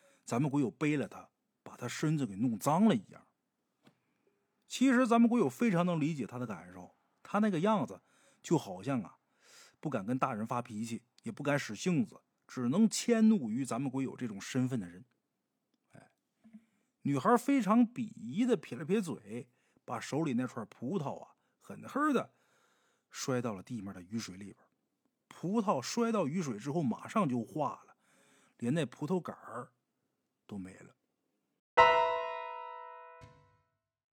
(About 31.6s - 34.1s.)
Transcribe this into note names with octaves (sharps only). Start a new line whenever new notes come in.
B4 E5 A#5 C6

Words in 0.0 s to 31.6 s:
咱们鬼友背了他，把他身子给弄脏了一样。其实咱们鬼友非常能理解他的感受，他那个样子就好像啊，不敢跟大人发脾气，也不敢使性子，只能迁怒于咱们鬼友这种身份的人。哎，女孩非常鄙夷的撇了撇嘴，把手里那串葡萄啊，狠狠的摔到了地面的雨水里边。葡萄摔到雨水之后，马上就化了，连那葡萄杆儿都没了。